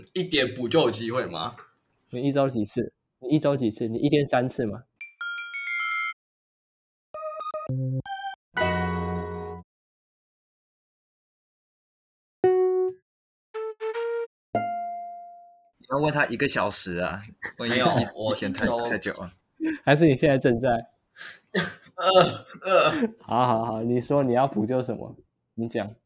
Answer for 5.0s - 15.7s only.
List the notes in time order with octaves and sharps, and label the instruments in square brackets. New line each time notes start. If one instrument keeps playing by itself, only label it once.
[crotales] D7
F6
D7
C#7
C7
E6
C7
[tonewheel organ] D#5
D#6
D#5
C3
G5
[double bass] F2 [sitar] G#2 A#3 F#4 [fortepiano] D#5 F#6 [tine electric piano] F#5 B5
[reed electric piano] F#4
[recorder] A4
A4
A#4
[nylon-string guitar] F5